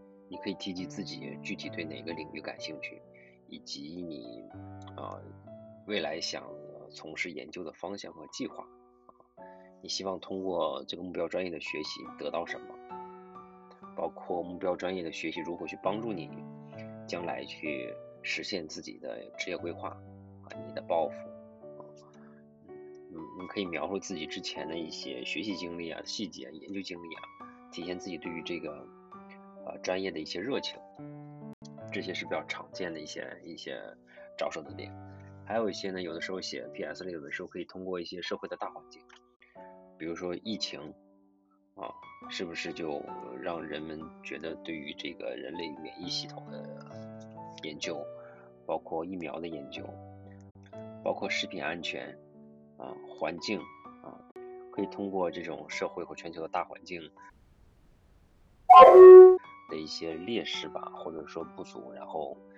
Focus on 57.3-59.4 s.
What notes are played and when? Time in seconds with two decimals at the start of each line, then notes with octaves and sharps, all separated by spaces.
58.69 F#5
58.74 C6
58.79 C5
58.85 E5
58.90 F#4